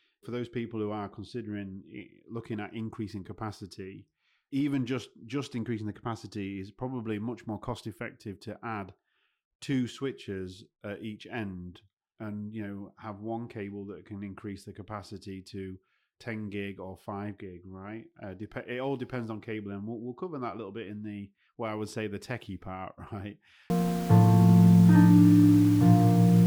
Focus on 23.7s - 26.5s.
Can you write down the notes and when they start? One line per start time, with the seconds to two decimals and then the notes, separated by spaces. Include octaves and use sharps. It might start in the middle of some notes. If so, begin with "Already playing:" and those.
Already playing: F3 A#3 C4
24.09 A2 F3
24.89 D#4
24.95 D4
25.80 A#2 F3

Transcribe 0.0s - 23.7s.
for those people who are considering eh, looking at increasing capacity, even just just increasing the capacity is probably much more cost effective to add two switches at each end and you know have one cable that can increase the capacity to 10 gig or 5 gig right? Uh, dep- it all depends on cabling we'll, we'll cover that a little bit in the where i would say the techie part right